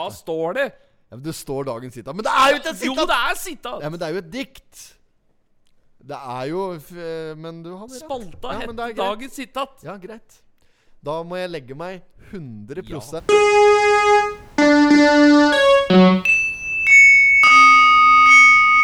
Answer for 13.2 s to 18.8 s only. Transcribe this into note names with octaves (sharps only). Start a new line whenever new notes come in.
G#4
D4
D4
C#5
F#3
E7
C#7
D#6
C#7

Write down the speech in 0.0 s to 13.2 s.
Hva står det? Ja, men det står dagens sitat. Men det er jo ikke et Jo, det er sitat! Ja, men det er jo et dikt. Det er jo f- Men du hadde rett. Spalta Ja, greit. dagens sitat. Ja, greit. Da må jeg legge meg 100